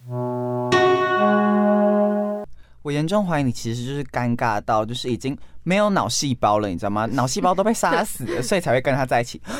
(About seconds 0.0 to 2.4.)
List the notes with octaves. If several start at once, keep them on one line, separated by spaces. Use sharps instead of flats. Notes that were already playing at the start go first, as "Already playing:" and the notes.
B2
F#4
G#3